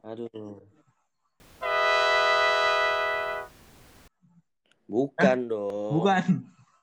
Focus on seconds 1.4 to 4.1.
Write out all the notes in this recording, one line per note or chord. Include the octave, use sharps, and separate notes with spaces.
F#4 G#4 B4 D#5 E5